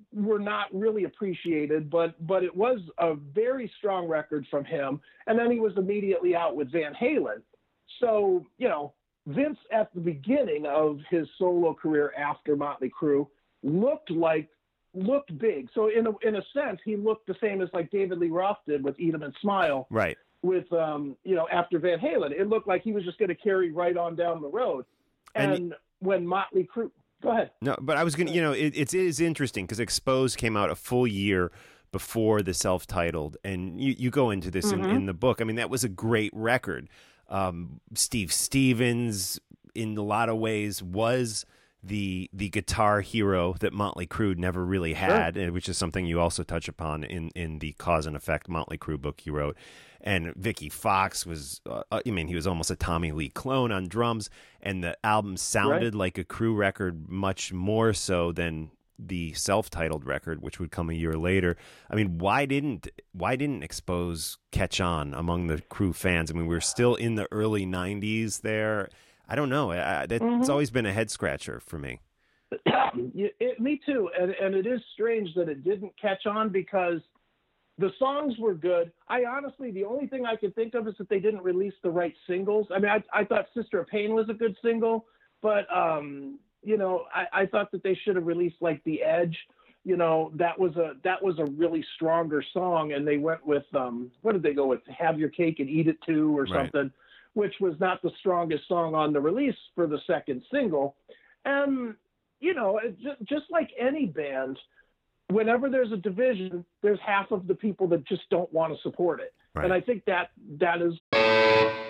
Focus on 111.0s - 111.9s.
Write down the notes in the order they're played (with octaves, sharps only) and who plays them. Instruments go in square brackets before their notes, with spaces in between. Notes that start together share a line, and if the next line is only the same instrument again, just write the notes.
[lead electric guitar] A4 C#5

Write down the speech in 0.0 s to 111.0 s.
were not really appreciated, but but it was a very strong record from him. And then he was immediately out with Van Halen. So you know Vince at the beginning of his solo career after Motley Crue looked like looked big. So in a, in a sense, he looked the same as like David Lee Roth did with Eat 'Em and Smile. Right. With um, you know, after Van Halen, it looked like he was just going to carry right on down the road. And, and when Motley Crue, go ahead. No, but I was going to, you know, it, it's it is interesting because Exposed came out a full year before the self-titled, and you you go into this mm-hmm. in, in the book. I mean, that was a great record. Um, Steve Stevens, in a lot of ways, was the the guitar hero that Motley Crue never really had, sure. which is something you also touch upon in, in the Cause and Effect Motley Crue book you wrote. And Vikki Foxx was, uh, I mean, he was almost a Tommy Lee clone on drums, and the album sounded right. like a Crue record much more so than the self-titled record, which would come a year later. I mean, why didn't why didn't Expose catch on among the Crue fans? I mean, we are still in the early '90s there. I don't know. I, that's mm-hmm. always been a head scratcher for me. it, me too, and and it is strange that it didn't catch on because the songs were good. I honestly, the only thing I could think of is that they didn't release the right singles. I mean, I, I thought Sister of Pain was a good single, but um, you know, I, I thought that they should have released like The Edge. You know, that was a that was a really stronger song, and they went with um, what did they go with? Have Your Cake and Eat It Too, or right. something, which was not the strongest song on the release for the second single. And you know, just, just like any band, whenever there's a division, there's half of the people that just don't want to support it. Right. And I think that that is